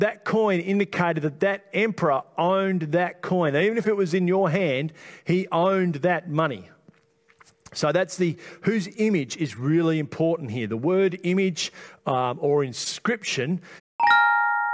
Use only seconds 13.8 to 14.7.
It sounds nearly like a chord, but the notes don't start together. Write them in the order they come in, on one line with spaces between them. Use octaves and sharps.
A#5 G#5 A#6 F6